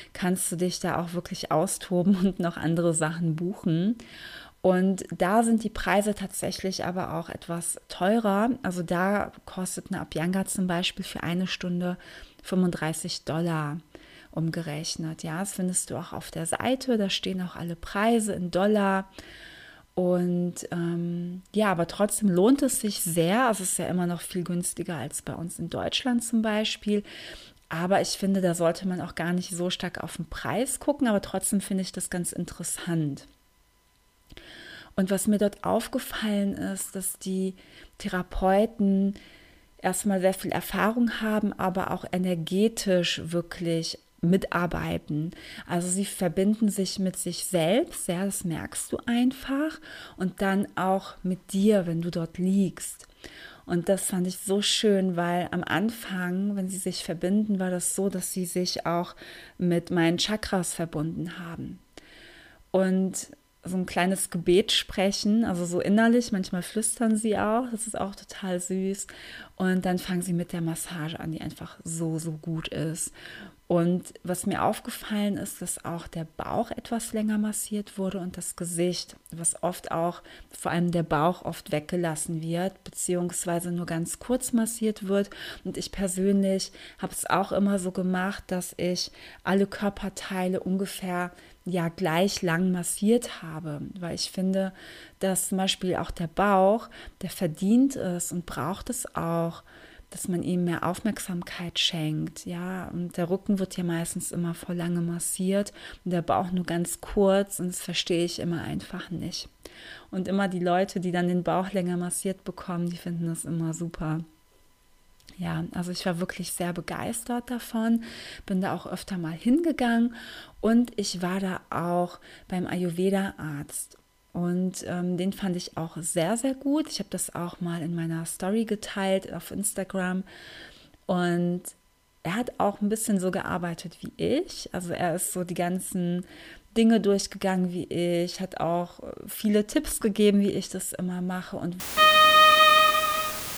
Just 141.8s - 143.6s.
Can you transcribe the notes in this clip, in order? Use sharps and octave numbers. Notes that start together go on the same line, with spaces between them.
D#5 D#6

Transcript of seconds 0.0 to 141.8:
kannst du dich da auch wirklich austoben und noch andere Sachen buchen. Und da sind die Preise tatsächlich aber auch etwas teurer. Also da kostet eine Abhyanga zum Beispiel für eine Stunde 35 Dollar umgerechnet. Ja, das findest du auch auf der Seite. Da stehen auch alle Preise in Dollar. Und ähm, ja, aber trotzdem lohnt es sich sehr. Es ist ja immer noch viel günstiger als bei uns in Deutschland zum Beispiel. Aber ich finde, da sollte man auch gar nicht so stark auf den Preis gucken, aber trotzdem finde ich das ganz interessant. Und was mir dort aufgefallen ist, dass die Therapeuten erstmal sehr viel Erfahrung haben, aber auch energetisch wirklich mitarbeiten. Also sie verbinden sich mit sich selbst, ja, das merkst du einfach und dann auch mit dir, wenn du dort liegst. Und das fand ich so schön, weil am Anfang, wenn sie sich verbinden, war das so, dass sie sich auch mit meinen Chakras verbunden haben. Und so ein kleines Gebet sprechen, also so innerlich, manchmal flüstern sie auch, das ist auch total süß. Und dann fangen sie mit der Massage an, die einfach so, so gut ist. Und was mir aufgefallen ist, dass auch der Bauch etwas länger massiert wurde und das Gesicht, was oft auch, vor allem der Bauch oft weggelassen wird, beziehungsweise nur ganz kurz massiert wird. Und ich persönlich habe es auch immer so gemacht, dass ich alle Körperteile ungefähr ja gleich lang massiert habe, weil ich finde, dass zum Beispiel auch der Bauch, der verdient es und braucht es auch, dass man ihm mehr Aufmerksamkeit schenkt. Ja, und der Rücken wird ja meistens immer vor lange massiert und der Bauch nur ganz kurz und das verstehe ich immer einfach nicht. Und immer die Leute, die dann den Bauch länger massiert bekommen, die finden das immer super. Ja, also ich war wirklich sehr begeistert davon, bin da auch öfter mal hingegangen und ich war da auch beim Ayurveda-Arzt und ähm, den fand ich auch sehr, sehr gut. Ich habe das auch mal in meiner Story geteilt auf Instagram. Und er hat auch ein bisschen so gearbeitet wie ich. Also er ist so die ganzen Dinge durchgegangen wie ich, hat auch viele Tipps gegeben, wie ich das immer mache und